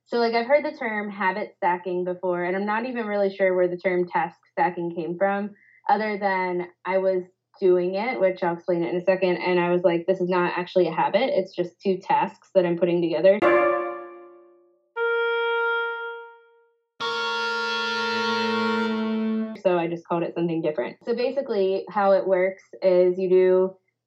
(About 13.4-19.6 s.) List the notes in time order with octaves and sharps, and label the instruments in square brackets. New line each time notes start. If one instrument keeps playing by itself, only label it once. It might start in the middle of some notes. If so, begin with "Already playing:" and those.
[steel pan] F4 C#5 D5
[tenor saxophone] A#4
[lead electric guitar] A3 C#5 [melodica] A#4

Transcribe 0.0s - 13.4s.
so, like, I've heard the term habit stacking before, and I'm not even really sure where the term task stacking came from, other than I was doing it, which I'll explain it in a second. And I was like, this is not actually a habit, it's just two tasks that I'm putting together.